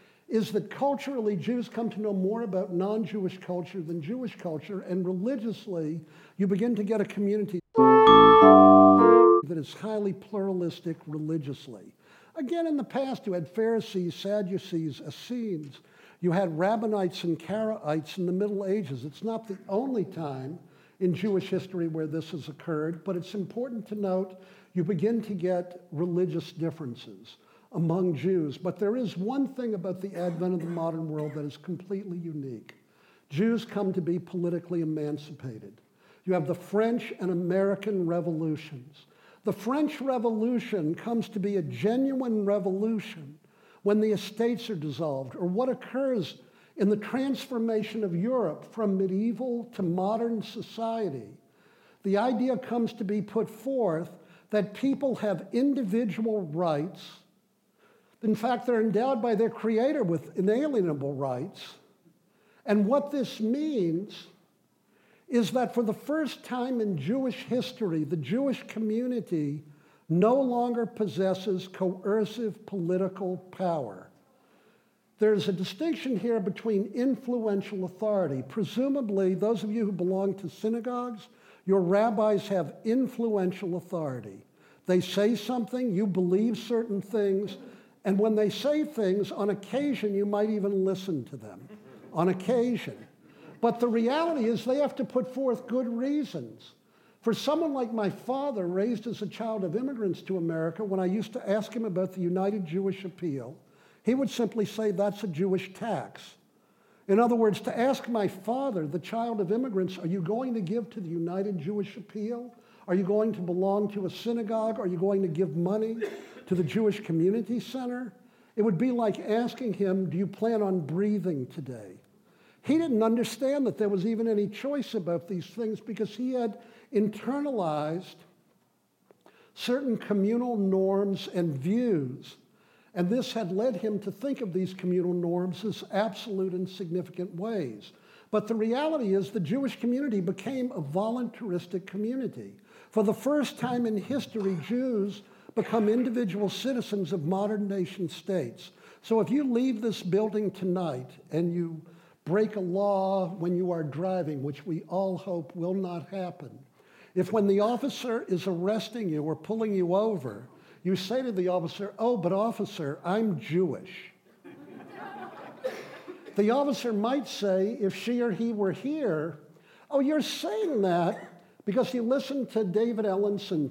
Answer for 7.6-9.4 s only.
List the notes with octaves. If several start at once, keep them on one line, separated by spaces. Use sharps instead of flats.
C3 A4 C#6
A1 D6
G2 E5 F#5 C6
A#3 F4 A4 C6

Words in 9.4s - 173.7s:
that is highly pluralistic religiously. Again, in the past, you had Pharisees, Sadducees, Essenes. You had Rabbinites and Karaites in the Middle Ages. It's not the only time in Jewish history where this has occurred, but it's important to note you begin to get religious differences among Jews. But there is one thing about the advent of the modern world that is completely unique Jews come to be politically emancipated. You have the French and American revolutions. The French Revolution comes to be a genuine revolution when the estates are dissolved, or what occurs in the transformation of Europe from medieval to modern society. The idea comes to be put forth that people have individual rights. In fact, they're endowed by their Creator with inalienable rights. And what this means is that for the first time in Jewish history, the Jewish community no longer possesses coercive political power. There's a distinction here between influential authority. Presumably, those of you who belong to synagogues, your rabbis have influential authority. They say something, you believe certain things, and when they say things, on occasion, you might even listen to them. On occasion. But the reality is, they have to put forth good reasons. For someone like my father, raised as a child of immigrants to America, when I used to ask him about the United Jewish Appeal, he would simply say, That's a Jewish tax. In other words, to ask my father, the child of immigrants, Are you going to give to the United Jewish Appeal? Are you going to belong to a synagogue? Are you going to give money to the Jewish Community Center? It would be like asking him, Do you plan on breathing today? He didn't understand that there was even any choice about these things because he had internalized certain communal norms and views. And this had led him to think of these communal norms as absolute and significant ways. But the reality is, the Jewish community became a voluntaristic community. For the first time in history, Jews become individual citizens of modern nation states. So if you leave this building tonight and you break a law when you are driving, which we all hope will not happen, if when the officer is arresting you or pulling you over, you say to the officer, Oh, but officer, I'm Jewish. The officer might say, if she or he were here, Oh, you're saying that because you listened to David Ellenson